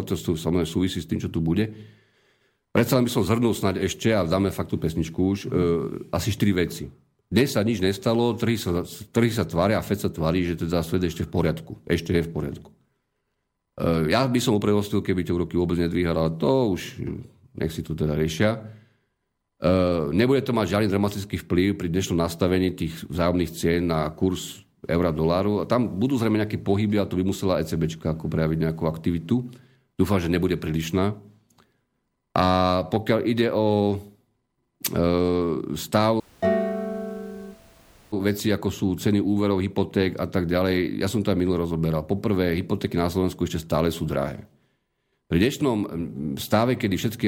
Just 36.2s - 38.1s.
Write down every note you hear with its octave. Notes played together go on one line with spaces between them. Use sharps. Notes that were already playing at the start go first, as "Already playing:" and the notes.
G3 A3 F#4 E5